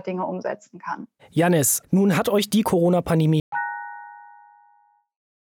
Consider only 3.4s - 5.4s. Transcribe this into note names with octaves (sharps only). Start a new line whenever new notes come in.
G#5 A#5 F#6 A#6